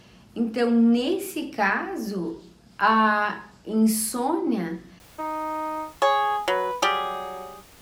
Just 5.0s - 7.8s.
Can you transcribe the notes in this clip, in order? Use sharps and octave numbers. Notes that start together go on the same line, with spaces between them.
D#4
G#4 C#5
F#3 B4
F#3 G3 G4 G#4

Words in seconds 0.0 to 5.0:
Então, nesse caso, a insônia